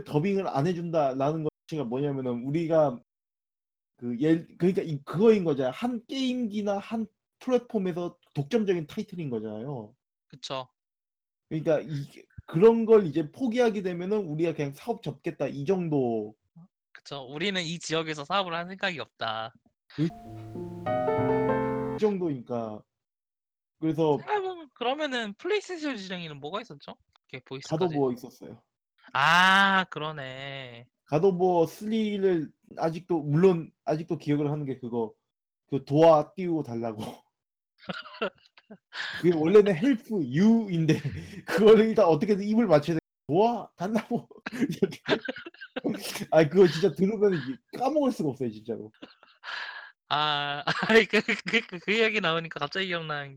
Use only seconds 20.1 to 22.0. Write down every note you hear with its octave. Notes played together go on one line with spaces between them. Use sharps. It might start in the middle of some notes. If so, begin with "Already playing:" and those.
Already playing: A3 F5
A2
F3
C2 D#5 F#5
A4
C2
A4
A3 A4 C5